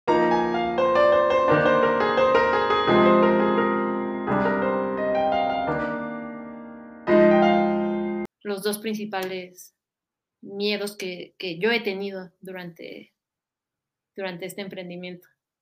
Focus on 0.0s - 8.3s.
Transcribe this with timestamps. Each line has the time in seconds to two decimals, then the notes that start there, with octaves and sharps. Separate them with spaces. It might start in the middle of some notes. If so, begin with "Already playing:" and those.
0.07 F3 A#3 D#4 A#5
0.31 G#5
0.54 F5
0.78 C5
0.95 D5
1.12 C5
1.30 C5
1.48 D#3 A#3 D4
1.65 C5
1.83 A#4
2.00 G#4
2.17 C5
2.35 A#4
2.53 G#4
2.70 G#4
2.87 C3 F3 G#3 C4 G#4
3.06 C5
3.23 A#4
3.40 G#4
3.58 A#4
4.27 C3 G3 D4 G#4
4.45 A#4
4.62 C5
4.97 D#5
5.15 G5
5.32 F5
5.49 F5
5.67 D#3 A#3 D4
7.07 F3 G#3 D#4 D#5
7.31 G5
7.42 F5